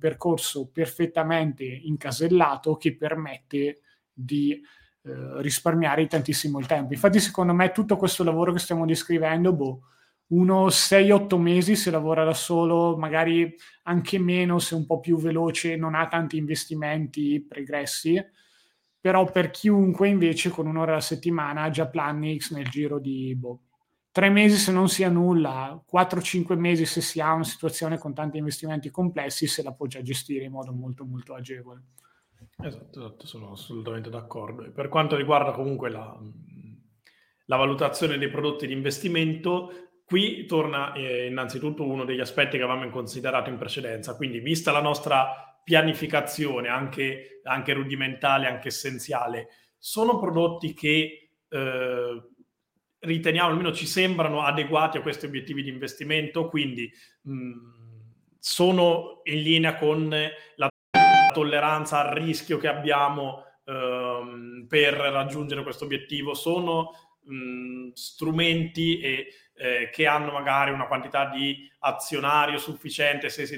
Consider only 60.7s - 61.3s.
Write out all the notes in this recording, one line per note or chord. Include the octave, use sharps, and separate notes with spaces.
G5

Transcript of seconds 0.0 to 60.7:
percorso perfettamente incasellato che permette di eh, risparmiare tantissimo il tempo. Infatti, secondo me, tutto questo lavoro che stiamo descrivendo, boh, uno 6-8 mesi se lavora da solo, magari anche meno se un po' più veloce, non ha tanti investimenti pregressi però per chiunque invece con un'ora alla settimana ha già Planix nel giro di boh, tre mesi se non sia nulla, 4-5 mesi se si ha una situazione con tanti investimenti complessi, se la può già gestire in modo molto molto agevole. Esatto, esatto sono assolutamente d'accordo. E per quanto riguarda comunque la, la valutazione dei prodotti di investimento, qui torna eh, innanzitutto uno degli aspetti che avevamo considerato in precedenza, quindi vista la nostra pianificazione, anche, anche rudimentale, anche essenziale, sono prodotti che... Eh, riteniamo, almeno ci sembrano adeguati a questi obiettivi di investimento, quindi mh, sono in linea con la